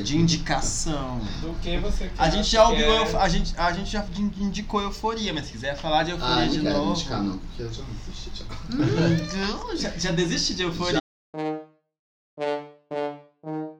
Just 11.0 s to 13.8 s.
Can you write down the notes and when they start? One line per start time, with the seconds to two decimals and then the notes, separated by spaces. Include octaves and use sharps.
11.34 D#3
12.38 D3
12.91 D3
13.44 D#3